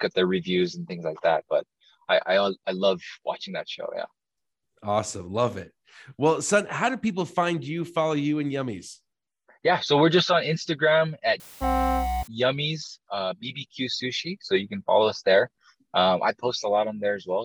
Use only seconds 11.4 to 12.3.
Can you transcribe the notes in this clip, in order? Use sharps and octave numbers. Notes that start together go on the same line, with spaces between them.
B1 C4 F#5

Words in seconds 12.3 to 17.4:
Yummies uh, BBQ Sushi. So you can follow us there. Um, I post a lot on there as well.